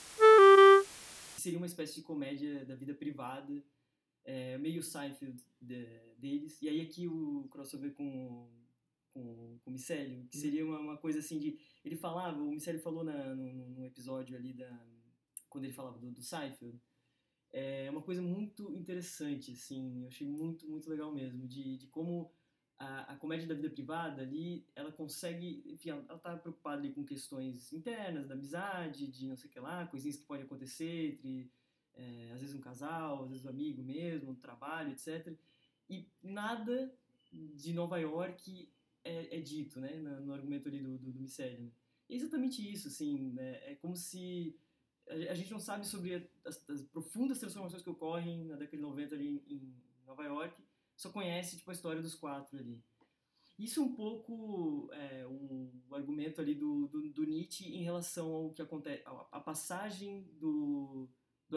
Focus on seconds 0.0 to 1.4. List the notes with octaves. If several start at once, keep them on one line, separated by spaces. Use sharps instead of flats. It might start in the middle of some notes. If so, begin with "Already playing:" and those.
A4
G4
G4